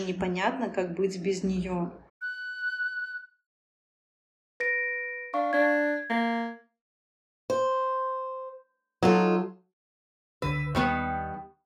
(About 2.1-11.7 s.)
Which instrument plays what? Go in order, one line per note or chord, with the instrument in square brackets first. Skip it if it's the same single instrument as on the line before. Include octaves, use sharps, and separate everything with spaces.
[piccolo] F#6
[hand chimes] B4 A#6 D7
[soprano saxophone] D4 [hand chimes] F5 C#6
[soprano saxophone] D4 [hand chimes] G#6
[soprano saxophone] A#3
[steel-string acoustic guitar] C5
[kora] F#3 [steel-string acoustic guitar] D#4 F4 A4
[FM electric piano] C#2 D3 E6 [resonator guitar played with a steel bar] B4
[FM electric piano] D#2 [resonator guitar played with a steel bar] D#3 G3 B3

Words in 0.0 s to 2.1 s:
непонятно, как быть без нее.